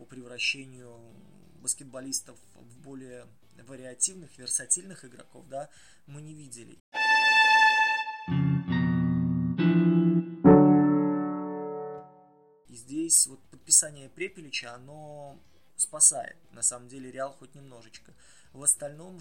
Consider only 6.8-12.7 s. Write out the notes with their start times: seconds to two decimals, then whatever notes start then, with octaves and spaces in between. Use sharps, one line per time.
6.97 A5
8.28 F2 C#3
8.68 F2 B2 A#5
9.58 E3 F3 D4 E4
10.44 D3 F#3 A4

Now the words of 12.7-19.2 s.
И здесь вот подписание Препелича, оно спасает, на самом деле, Реал хоть немножечко. В остальном